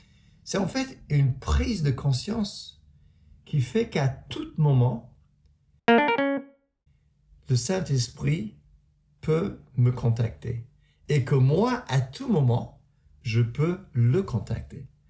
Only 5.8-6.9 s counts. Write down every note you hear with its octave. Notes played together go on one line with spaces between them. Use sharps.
A#3
D4
A#4
C#4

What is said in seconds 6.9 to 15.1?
le Saint-Esprit peut me contacter et que moi, à tout moment, je peux le contacter.